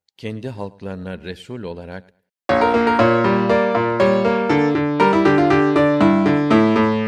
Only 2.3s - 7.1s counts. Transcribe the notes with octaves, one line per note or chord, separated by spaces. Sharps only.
A#1 C#5
A#4
A#3
A#4
A#2 C#5
G3
A#3 D5
A#2
G3 C#5
A#3
D3 A4
D3
G3 A#4
E4
D3 G4
F4
D3 G4
D3 D5
G2 E4
D3
A2 E4
A2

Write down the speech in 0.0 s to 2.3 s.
kendi halklarına resul olarak